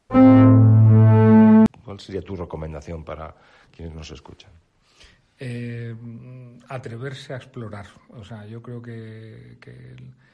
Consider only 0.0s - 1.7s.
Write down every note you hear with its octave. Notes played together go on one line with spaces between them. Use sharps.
A2 C4
A3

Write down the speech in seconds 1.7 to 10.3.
¿Cuál sería tu recomendación para quienes nos escuchan? Eh, atreverse a explorar. O sea, yo creo que, que,